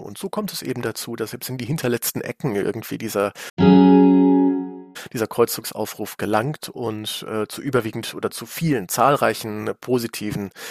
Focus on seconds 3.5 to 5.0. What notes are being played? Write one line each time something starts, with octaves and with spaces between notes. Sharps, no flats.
F#3 C#4 G#4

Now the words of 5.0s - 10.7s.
dieser Kreuzzugsaufruf gelangt und äh, zu überwiegend oder zu vielen zahlreichen positiven